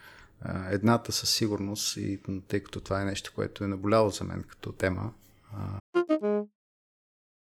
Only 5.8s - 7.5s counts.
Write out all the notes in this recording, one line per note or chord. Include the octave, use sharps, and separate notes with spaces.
F4
D#4
G#3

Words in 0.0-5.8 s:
А, едната със сигурност, и тъй като това е нещо, което е наболяло за мен като тема, а,